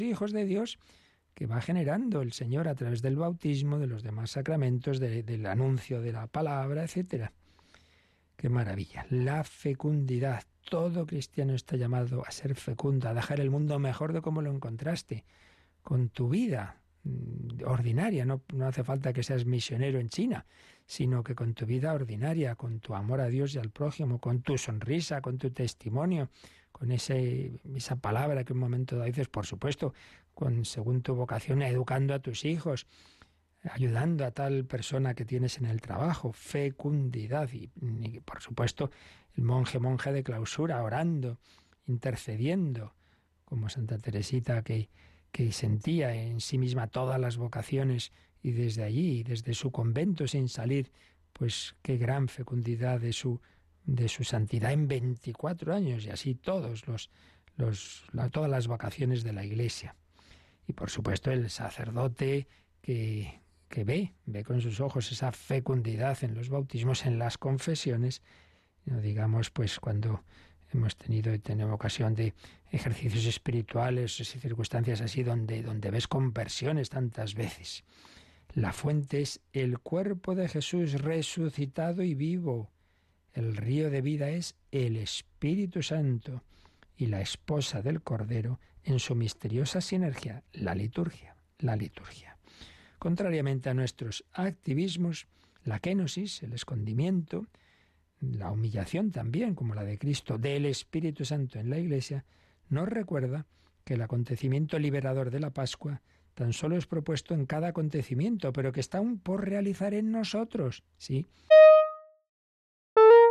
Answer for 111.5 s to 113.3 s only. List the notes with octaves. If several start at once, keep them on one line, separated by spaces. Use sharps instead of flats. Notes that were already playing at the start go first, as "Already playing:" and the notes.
Already playing: D#5
A4
A#4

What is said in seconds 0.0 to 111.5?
hijos de Dios que va generando el Señor a través del bautismo, de los demás sacramentos, del anuncio de la palabra, etc. Qué maravilla. La fecundidad. Todo cristiano está llamado a ser fecundo, a dejar el mundo mejor de como lo encontraste, con tu vida, Mm, ordinaria, no, no hace falta que seas misionero en China, sino que con tu vida ordinaria, con tu amor a Dios y al prójimo, con tu sonrisa, con tu testimonio, con ese, esa palabra que un momento dices, por supuesto, con según tu vocación, educando a tus hijos, ayudando a tal persona que tienes en el trabajo, fecundidad y, por supuesto el monje monje de clausura, orando, intercediendo, como Santa Teresita que que sentía en sí misma todas las vocaciones y desde allí, desde su convento sin salir, pues qué gran fecundidad de su de su santidad en 24 años y así todos los, los todas las vocaciones de la Iglesia. Y por supuesto el sacerdote que, que ve, ve con sus ojos esa fecundidad en los bautismos, en las confesiones, no digamos pues cuando hemos tenido y tenemos ocasión de ejercicios espirituales y circunstancias así donde, donde ves conversiones tantas veces. La fuente es el cuerpo de Jesús resucitado y vivo. El río de vida es el Espíritu Santo y la esposa del Cordero en su misteriosa sinergia, la liturgia, la liturgia. Contrariamente a nuestros activismos, la kenosis, el escondimiento, la humillación también, como la de Cristo, del Espíritu Santo en la Iglesia, nos recuerda que el acontecimiento liberador de la Pascua tan solo es propuesto en cada acontecimiento, pero que está aún por realizar en nosotros. Sí,